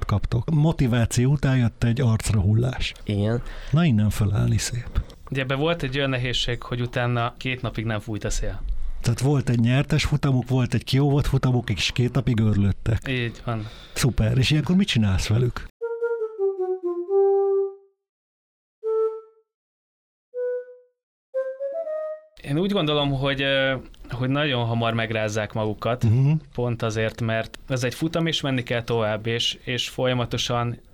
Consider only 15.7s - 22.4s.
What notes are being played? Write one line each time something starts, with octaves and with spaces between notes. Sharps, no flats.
A#4
A#4
A4
G4
F#4
F4
G4
A4
B4
C5
C#5
E5
D#5